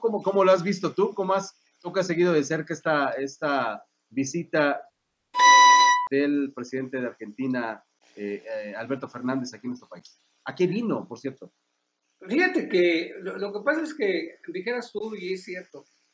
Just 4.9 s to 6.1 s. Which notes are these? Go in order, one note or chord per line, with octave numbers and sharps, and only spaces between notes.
B5 B6